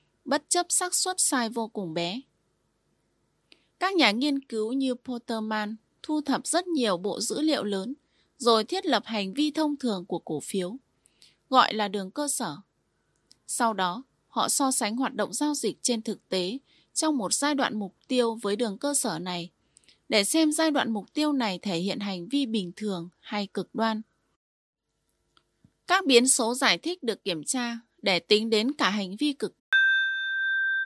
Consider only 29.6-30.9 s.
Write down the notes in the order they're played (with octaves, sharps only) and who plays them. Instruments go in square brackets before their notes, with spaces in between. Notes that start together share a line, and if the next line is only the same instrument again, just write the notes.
[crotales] G6